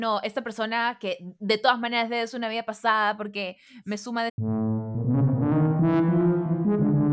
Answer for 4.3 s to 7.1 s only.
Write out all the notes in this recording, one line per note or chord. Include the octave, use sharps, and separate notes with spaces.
A2
A#2
B2
C#3
C3
A#2
D3
D#3
E3
F3
E3
G#3
D3
D3